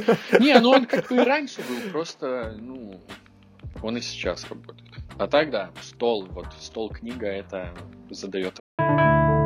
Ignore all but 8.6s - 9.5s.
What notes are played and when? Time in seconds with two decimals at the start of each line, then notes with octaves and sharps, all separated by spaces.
8.79 D3 E4
8.89 D4
8.98 E4
9.03 D2
9.28 D3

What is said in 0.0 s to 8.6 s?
Не, ну он как бы и раньше был, просто, ну, он и сейчас работает. А так, да, стол, вот стол книга, это задает